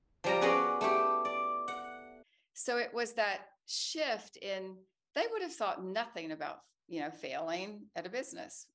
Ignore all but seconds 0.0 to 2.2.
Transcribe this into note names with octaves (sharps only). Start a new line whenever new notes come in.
F3 G3 A#5
B3 C#4 F#4 G#4 B4 D5
A3 E4 G4
D5
F#5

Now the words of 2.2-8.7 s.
So it was that shift in, they would have thought nothing about, you know, failing at a business.